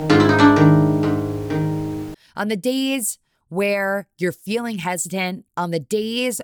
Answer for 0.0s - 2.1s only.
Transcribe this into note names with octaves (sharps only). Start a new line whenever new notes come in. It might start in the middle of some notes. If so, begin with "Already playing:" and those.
Already playing: D#3
G#2 F4
E4
D#4
D4 E4
D#3
G#2
D#3